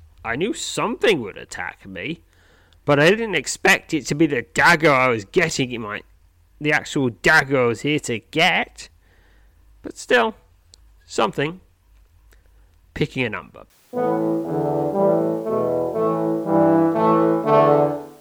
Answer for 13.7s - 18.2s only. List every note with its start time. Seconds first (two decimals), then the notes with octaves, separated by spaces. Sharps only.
13.93 A2 E3 B3
14.43 E2 D3 E3
14.93 A2 E3 G3
15.44 E2 B2 A3
15.93 A2 E3 A3
16.44 G2 E3 G3
16.94 A2 E3 A3
17.44 E2 D3 A3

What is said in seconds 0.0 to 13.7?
I knew something would attack me, but I didn't expect it to be the dagger I was getting in my. the actual dagger I was here to get. But still, something. Picking a number.